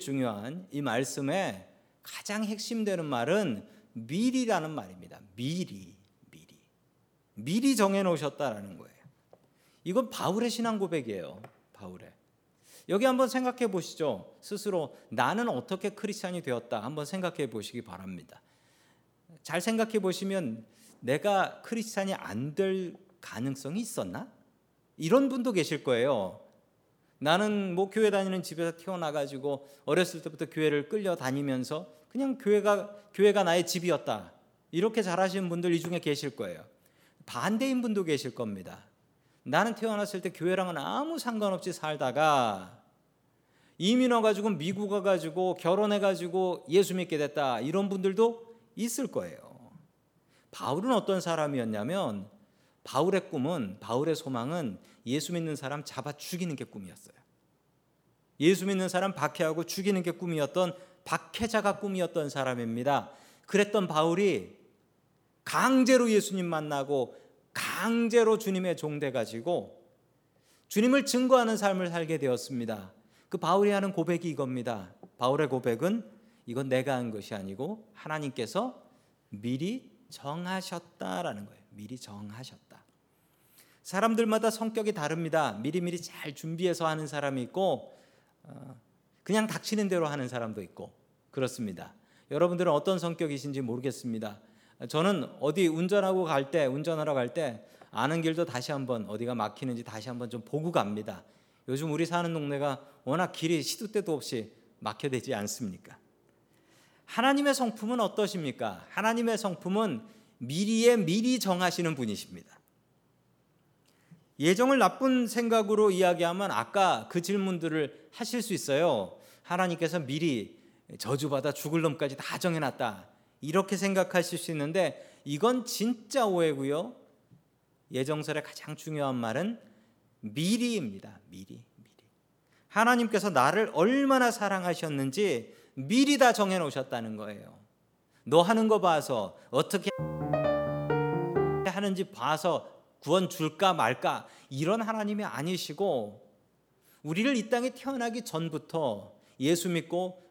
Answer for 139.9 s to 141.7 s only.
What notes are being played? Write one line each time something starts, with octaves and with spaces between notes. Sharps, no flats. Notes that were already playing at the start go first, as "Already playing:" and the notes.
Already playing: C5
D#2
D3
D#5
D2 D5
D2
D3 A#4
F3
D2 G4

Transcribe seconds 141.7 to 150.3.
하는지 봐서 구원 줄까 말까 이런 하나님이 아니시고 우리를 이 땅에 태어나기 전부터 예수 믿고